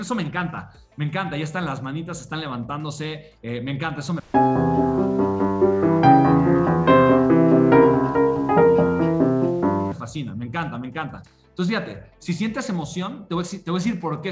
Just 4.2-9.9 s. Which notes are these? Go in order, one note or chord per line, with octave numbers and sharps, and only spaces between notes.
C3 G#5
E2
C3
G3
G2
G2
G3
E3
C#3 G5
E2
F3
E2
C3 C5
C3
E3
C3
C#2 A#4
C#2
C#2 A#4
C#2
G#4
F2 A#4
F2
E3
C3
F3
G2